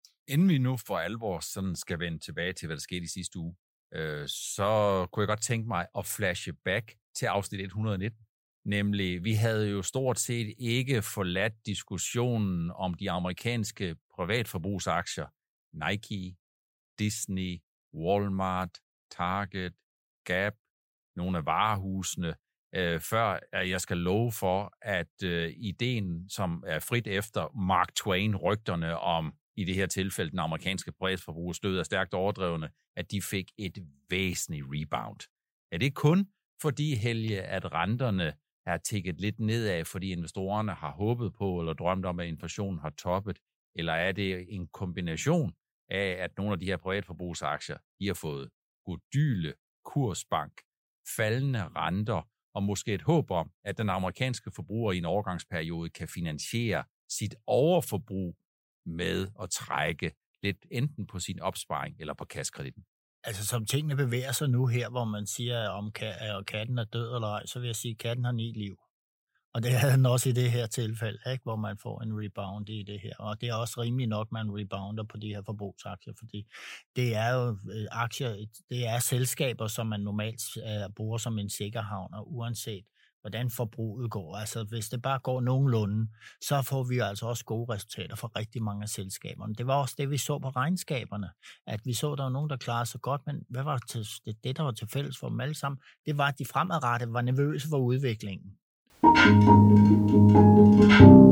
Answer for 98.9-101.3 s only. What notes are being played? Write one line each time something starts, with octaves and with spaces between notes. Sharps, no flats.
D#4 A#5
G#2
G#2 A#5
G#3
D#4
G#2
G#2 G#5
G#3
G#3
C2